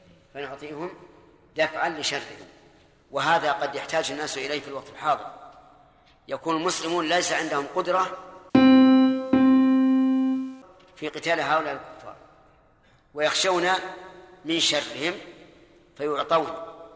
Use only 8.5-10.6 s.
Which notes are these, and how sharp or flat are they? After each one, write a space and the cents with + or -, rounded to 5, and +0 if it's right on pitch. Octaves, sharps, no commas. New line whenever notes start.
C4 +0
C4 +5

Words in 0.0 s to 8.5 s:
فنعطيهم دفعا لشرهم. وهذا قد يحتاج الناس إليه في الوقت الحاضر. يكون المسلمون ليس عندهم قدرة